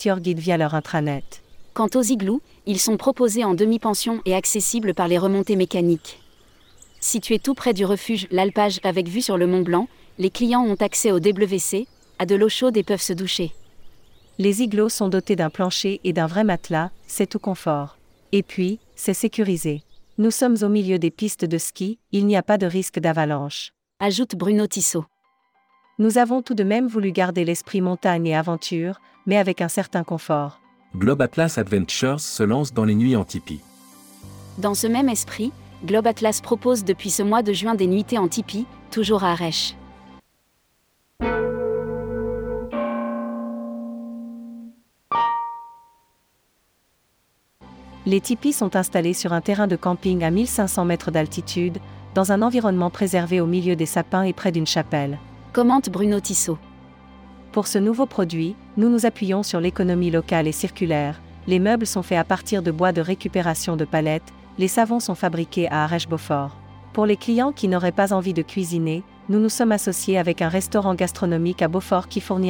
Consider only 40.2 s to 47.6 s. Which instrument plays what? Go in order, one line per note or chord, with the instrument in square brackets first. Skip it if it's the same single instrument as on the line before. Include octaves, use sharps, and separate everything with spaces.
[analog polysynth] G#1 A#3 A4 B4
[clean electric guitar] A#3 C4 D5
[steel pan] A#5 D6